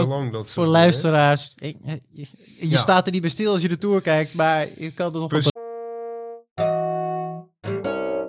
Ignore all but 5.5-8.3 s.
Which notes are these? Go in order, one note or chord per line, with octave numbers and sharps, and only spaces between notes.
A#3
E3 F#4 D#5
A2 E3 G3
C2 C#4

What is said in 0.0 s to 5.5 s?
dat Voor luisteraars, ik- eh, je, je Ja. staat er niet bij stil als je de tour kijkt, maar je kan er Precies,